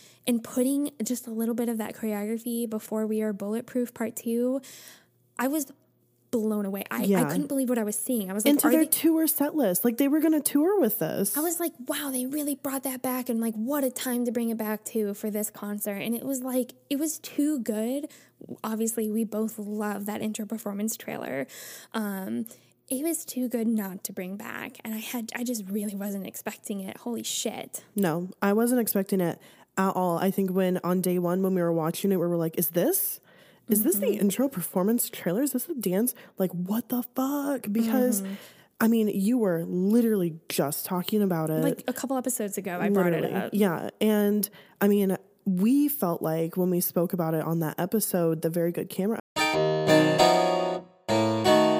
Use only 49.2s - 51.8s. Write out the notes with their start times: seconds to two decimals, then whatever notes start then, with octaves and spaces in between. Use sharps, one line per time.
49.36 D#4 A4 G5
49.54 D#2
49.87 B1 D#3 C4 A5
50.19 F3 F#3 B3 C#4 D#4 E4
51.09 A2 A#3
51.45 D#3 A3 F#4